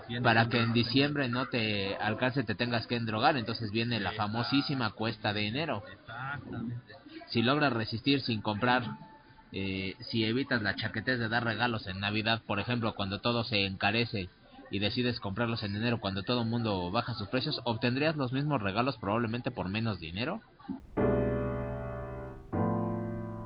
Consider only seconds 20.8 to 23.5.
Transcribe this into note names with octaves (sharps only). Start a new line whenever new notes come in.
C2 B2 G#3 D4
A2 F3 B3 D4 F4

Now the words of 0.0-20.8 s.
para que en diciembre no te alcance, te tengas que endrogar. Entonces viene la famosísima cuesta de enero. Si logras resistir sin comprar, eh, si evitas la chaquetez de dar regalos en Navidad, por ejemplo, cuando todo se encarece y decides comprarlos en enero cuando todo el mundo baja sus precios, obtendrías los mismos regalos probablemente por menos dinero.